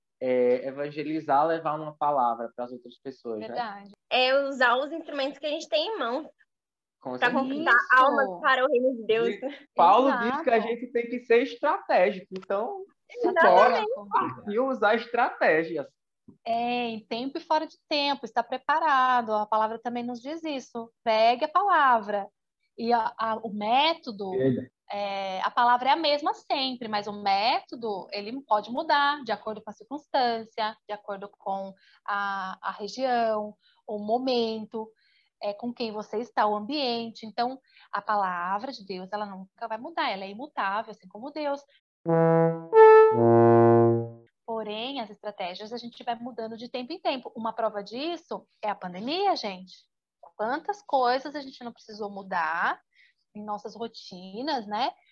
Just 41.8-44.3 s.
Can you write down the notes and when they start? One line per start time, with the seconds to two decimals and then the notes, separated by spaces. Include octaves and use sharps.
42.07 E3
42.73 A4
43.14 A#2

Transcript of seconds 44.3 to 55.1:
Porém, as estratégias a gente vai mudando de tempo em tempo. Uma prova disso é a pandemia, gente. Quantas coisas a gente não precisou mudar em nossas rotinas, né?